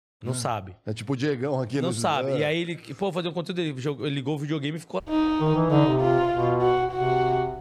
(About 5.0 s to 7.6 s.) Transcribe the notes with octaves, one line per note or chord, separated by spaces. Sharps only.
D#4
D#3
E3
D3 D#4
C3
F4
B2
F#4
C3 F#4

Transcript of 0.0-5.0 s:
Não sabe. É tipo o Diegão aqui Não no sabe. É. E aí ele, pô, fazer um conteúdo, ele, jogou- ele ligou o videogame e ficou